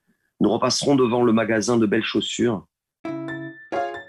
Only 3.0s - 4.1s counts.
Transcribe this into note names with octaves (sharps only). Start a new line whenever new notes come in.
C#3 E4
A6
F4 G#4 C#5 F5
A6